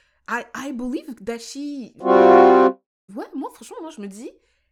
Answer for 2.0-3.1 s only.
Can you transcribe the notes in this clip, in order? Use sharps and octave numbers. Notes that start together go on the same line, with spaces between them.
G3 C4 F4 F#4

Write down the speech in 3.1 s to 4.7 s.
Ouais, moi, franchement, moi, je me dis,